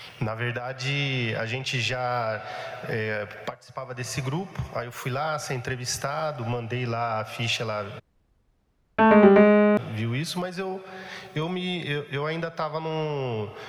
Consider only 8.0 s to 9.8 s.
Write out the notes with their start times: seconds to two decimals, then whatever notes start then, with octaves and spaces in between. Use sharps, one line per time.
8.98 A3
9.11 G#3
9.23 G3
9.36 G#3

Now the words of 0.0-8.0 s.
Na verdade, a gente já é, participava desse grupo. Aí eu fui lá ser entrevistado, mandei lá a ficha, ela